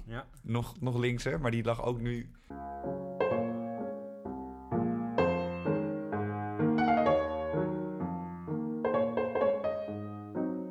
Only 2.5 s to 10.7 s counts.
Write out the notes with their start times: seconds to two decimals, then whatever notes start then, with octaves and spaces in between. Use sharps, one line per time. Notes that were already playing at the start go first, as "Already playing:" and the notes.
Already playing: C#2
2.84 C#3 F#3 C#4
3.20 C5
3.31 A#2 C#5
3.78 G#3 C#4
4.25 C2
4.71 A#2 F3 G#3
5.18 F2 C5
5.65 D#3 G#3 C#4
6.12 G#2
6.59 D#3 A#3
6.78 F#5
6.88 F5
6.97 D#5
7.06 D#2 C#5
7.53 D#3 F#3
8.00 F2
8.47 D#3 A#3
8.85 C5
8.94 A#2 C#5
9.17 C5
9.35 C5
9.41 G#3 C#4 C#5
9.64 D#5
9.88 G#2
10.35 F#3 C4 D#4